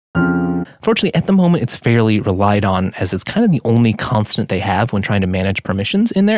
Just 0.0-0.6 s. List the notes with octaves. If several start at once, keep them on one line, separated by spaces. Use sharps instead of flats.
F2 C#3 F3 F6